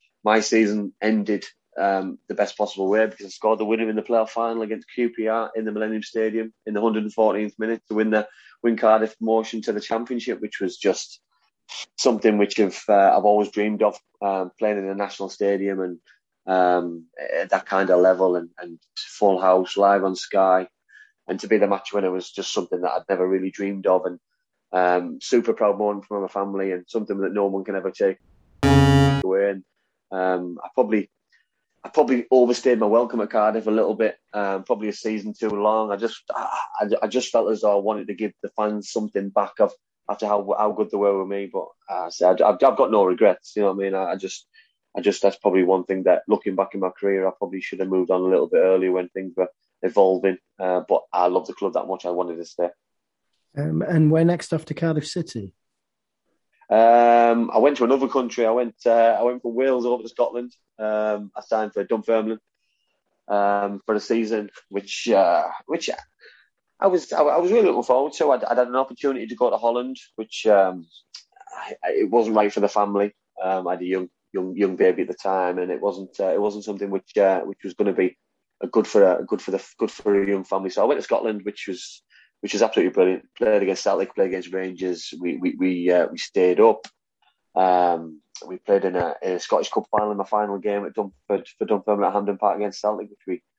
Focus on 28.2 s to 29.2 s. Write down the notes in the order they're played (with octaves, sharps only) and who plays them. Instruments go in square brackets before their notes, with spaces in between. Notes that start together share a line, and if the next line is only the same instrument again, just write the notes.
[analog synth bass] F2 [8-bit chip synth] C#3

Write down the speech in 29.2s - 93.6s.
away. And um, I probably I probably overstayed my welcome at Cardiff a little bit, um, probably a season too long. I just, I, I, just felt as though I wanted to give the fans something back of after how how good they were with me. But uh, I I've, I've got no regrets. You know what I mean? I, I, just, I just that's probably one thing that looking back in my career, I probably should have moved on a little bit earlier when things were evolving. Uh, but I love the club that much. I wanted to stay. Um, and where next after Cardiff City? Um, I went to another country. I went uh, I went from Wales over to Scotland. Um, I signed for Dunfermline um, for a season, which uh, which I was I, was really looking forward to. I, I had an opportunity to go to Holland, which um, I, it wasn't right for the family. Um, I had a young young young baby at the time, and it wasn't uh, it wasn't something which uh, which was going to be good for a good for the good for a young family. So I went to Scotland, which was which was absolutely brilliant. Played against Celtic, played against Rangers. We we we, uh, we stayed up. Um, we played in a, a, Scottish Cup final in the final game at Dunford for Dunfermline at Hampden Park against Celtic, which we